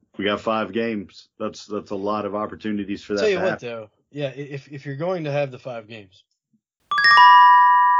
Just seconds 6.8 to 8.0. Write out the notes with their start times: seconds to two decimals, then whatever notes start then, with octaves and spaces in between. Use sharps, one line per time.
6.91 D6
6.98 G#6
7.04 A#6
7.11 D6
7.17 B5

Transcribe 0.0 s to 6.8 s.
we got five games. That's that's a lot of opportunities for that. Tell you what happen. though, yeah, if if you're going to have the five games,